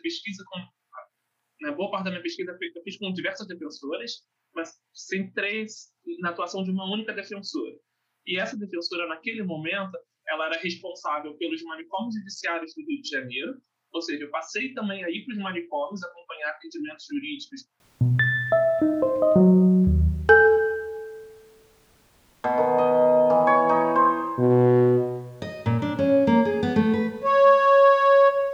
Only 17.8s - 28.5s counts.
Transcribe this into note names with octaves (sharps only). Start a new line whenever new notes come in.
B2
A6
E5
D#4
C5
D#5
F#3
D#2
A4 G#5 G6
B2
D#3
D#5
E3
C#5
D#4
C5
B2
D#5
A#2
D4
C#4
A#3
G#4
B3
A3
B4
C#5